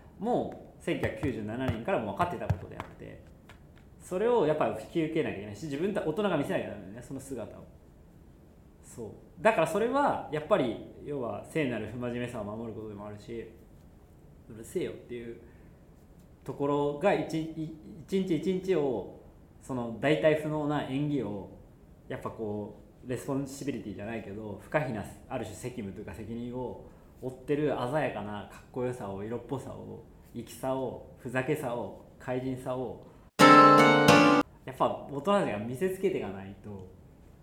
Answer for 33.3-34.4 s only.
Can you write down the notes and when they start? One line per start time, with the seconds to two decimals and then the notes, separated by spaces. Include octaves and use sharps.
33.39 D3 G#3 C4 A4 A#4
33.78 A#3 F#5
34.08 B3 C#4 D4 F4 G5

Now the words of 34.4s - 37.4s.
やっぱ大人たちが見せつけていかないと。